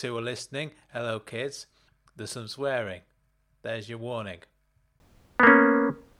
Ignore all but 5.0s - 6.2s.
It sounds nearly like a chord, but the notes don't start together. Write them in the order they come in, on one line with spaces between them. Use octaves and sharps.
B3 A#3 C#4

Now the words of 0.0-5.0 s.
who are listening. Hello, kids. There's some swearing. There's your warning.